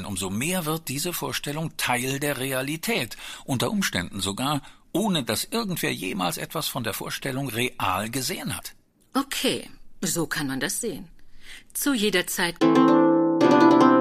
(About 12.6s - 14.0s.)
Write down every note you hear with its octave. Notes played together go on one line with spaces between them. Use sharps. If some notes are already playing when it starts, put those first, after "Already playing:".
E3 A3 C4
C4
D4
C3 F3 B3 D4
D4
E4
D4
C4